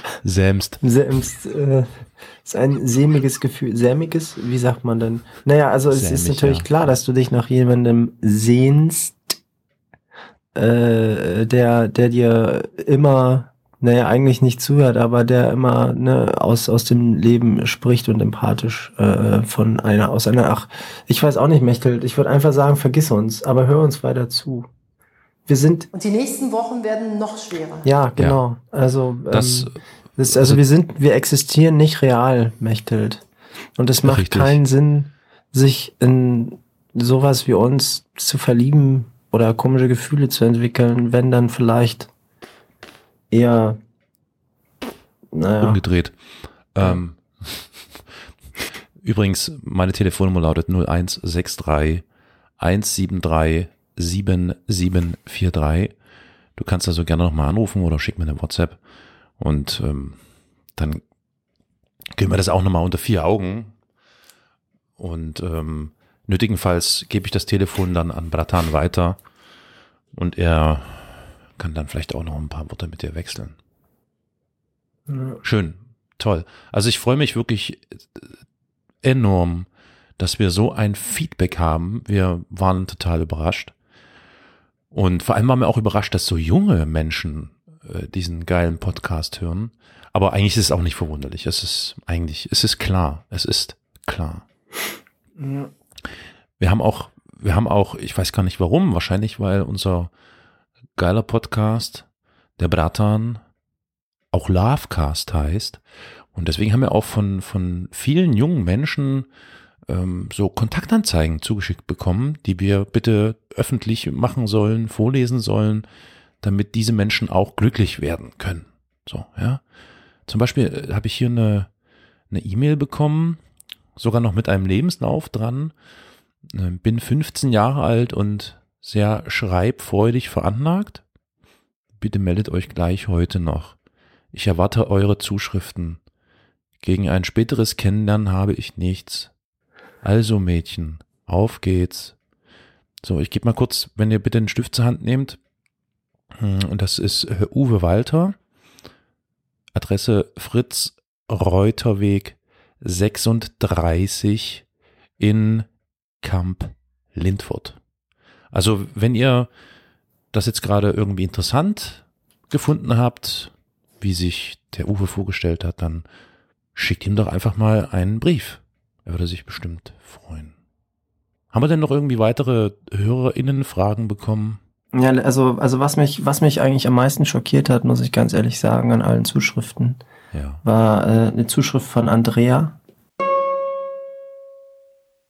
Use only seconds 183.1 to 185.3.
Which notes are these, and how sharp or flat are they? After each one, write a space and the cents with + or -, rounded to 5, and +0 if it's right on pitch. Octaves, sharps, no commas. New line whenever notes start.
C#5 -20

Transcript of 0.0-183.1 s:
Sämst. sehnst, äh, ist ein sämiges Gefühl, sämiges, wie sagt man denn? Naja, also es ist Sämig, natürlich ja. klar, dass du dich nach jemandem sehnst, äh, der, der dir immer, naja, eigentlich nicht zuhört, aber der immer ne, aus, aus dem Leben spricht und empathisch äh, von einer, aus einer, ach, ich weiß auch nicht, Mechthild, ich würde einfach sagen, vergiss uns, aber hör uns weiter zu. Wir sind, Und die nächsten Wochen werden noch schwerer. ja, genau, also, Das, ähm, das, also wir sind, wir existieren nicht real, Mechthild. Und es macht Richtig. keinen Sinn, sich in sowas wie uns zu verlieben oder komische Gefühle zu entwickeln, wenn dann vielleicht eher, naja, umgedreht. Ähm, übrigens, meine Telefonnummer lautet 0163 173 7743. Du kannst also gerne nochmal anrufen oder schick mir eine WhatsApp und ähm, dann können wir das auch nochmal unter vier Augen und ähm, nötigenfalls gebe ich das Telefon dann an Bratan weiter und er kann dann vielleicht auch noch ein paar Worte mit dir wechseln. Schön, toll. Also ich freue mich wirklich äh, enorm, dass wir so ein Feedback haben. Wir waren total überrascht. Und vor allem waren wir auch überrascht, dass so junge Menschen äh, diesen geilen Podcast hören. Aber eigentlich ist es auch nicht verwunderlich. Es ist eigentlich, es ist klar. Es ist klar. Ja. Wir haben auch, wir haben auch, ich weiß gar nicht warum, wahrscheinlich weil unser geiler Podcast, der Bratan, auch Lovecast heißt. Und deswegen haben wir auch von, von vielen jungen Menschen ähm, so Kontaktanzeigen zugeschickt bekommen, die wir bitte öffentlich machen sollen, vorlesen sollen, damit diese Menschen auch glücklich werden können. So, ja. Zum Beispiel äh, habe ich hier eine eine E-Mail bekommen, sogar noch mit einem Lebenslauf dran. Äh, Bin 15 Jahre alt und sehr schreibfreudig veranlagt. Bitte meldet euch gleich heute noch. Ich erwarte eure Zuschriften. Gegen ein späteres Kennenlernen habe ich nichts. Also Mädchen, auf geht's. So, ich gebe mal kurz, wenn ihr bitte einen Stift zur Hand nehmt. Hm, Und das ist äh, Uwe Walter. Adresse Fritz Reuterweg 36 in Kamp Lindfurt. Also, wenn ihr das jetzt gerade irgendwie interessant gefunden habt, wie sich der Uwe vorgestellt hat, dann schickt ihm doch einfach mal einen Brief. Er würde sich bestimmt freuen. Haben wir denn noch irgendwie weitere HörerInnen-Fragen bekommen? Ja, also, also was mich, was mich eigentlich am meisten schockiert hat, muss ich ganz ehrlich sagen, an allen Zuschriften, Ja. war äh, eine Zuschrift von Andrea